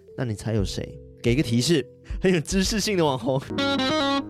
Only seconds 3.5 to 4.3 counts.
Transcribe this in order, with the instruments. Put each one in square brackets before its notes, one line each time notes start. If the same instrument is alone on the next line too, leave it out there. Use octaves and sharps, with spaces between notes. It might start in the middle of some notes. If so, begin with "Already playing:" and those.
Already playing: [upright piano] G#2 F#3 A#3 D#4
[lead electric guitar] C#4
C4
D#4
C#4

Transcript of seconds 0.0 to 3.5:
那你猜有谁？给一个提示，很有知识性的网红。